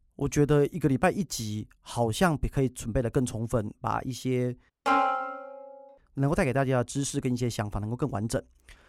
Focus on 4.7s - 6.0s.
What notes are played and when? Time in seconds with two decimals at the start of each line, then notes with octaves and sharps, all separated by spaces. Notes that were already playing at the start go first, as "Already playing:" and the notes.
4.86 C4 C#4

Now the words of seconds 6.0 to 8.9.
能够带给大家的知识跟一些想法能够更完整。